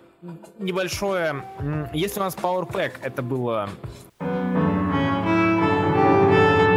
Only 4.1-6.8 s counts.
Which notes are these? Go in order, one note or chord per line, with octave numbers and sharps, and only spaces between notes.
F#2 B3
E2 G2 A3
F#2 A2 C#4
E4
G2 B2 A4
B2 D3
C#3 E3
B2 D3 G4
A2 C#3
G2 B2
F#2 A2
E2 G2 A4
F#2